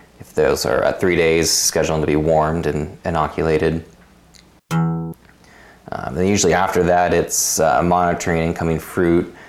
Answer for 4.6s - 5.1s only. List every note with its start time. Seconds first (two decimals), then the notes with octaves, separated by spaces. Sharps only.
4.71 E2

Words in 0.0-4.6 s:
If those are at three days, scheduled to be warmed and inoculated.